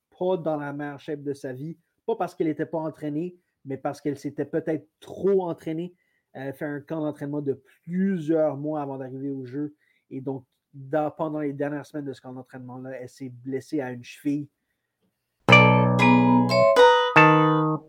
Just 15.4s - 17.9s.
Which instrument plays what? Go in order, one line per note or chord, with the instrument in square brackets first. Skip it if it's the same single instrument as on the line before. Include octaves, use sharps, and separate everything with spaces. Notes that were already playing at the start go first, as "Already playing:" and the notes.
[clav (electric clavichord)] B1 D5 [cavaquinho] A4
[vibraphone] B3 A#5 [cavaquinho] G#4 B5
[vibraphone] C#5 E5 C6
[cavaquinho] B4 A#5 [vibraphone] D#6
[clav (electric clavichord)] D#3 A5 [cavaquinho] B4